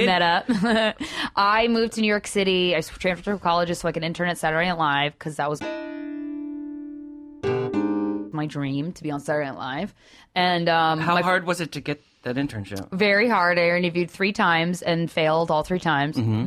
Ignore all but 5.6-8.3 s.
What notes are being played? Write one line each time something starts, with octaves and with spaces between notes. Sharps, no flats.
D4 E4 D#5
B2 D3 G4
G#2 D4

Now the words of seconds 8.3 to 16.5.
my dream to be on Saturday Night Live. And um, How my hard was it to get that internship? very hard. I interviewed three times and failed all three times, Mm-hmm.